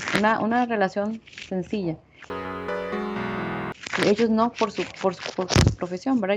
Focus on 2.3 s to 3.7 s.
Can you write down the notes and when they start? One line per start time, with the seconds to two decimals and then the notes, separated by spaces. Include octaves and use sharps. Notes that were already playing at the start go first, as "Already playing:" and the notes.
Already playing: F#2 G#4 B4
2.45 F#2
2.68 F#2 B4 D5
2.92 G#3 F#4
3.16 B1
3.38 E3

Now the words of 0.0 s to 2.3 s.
una, una relación sencilla.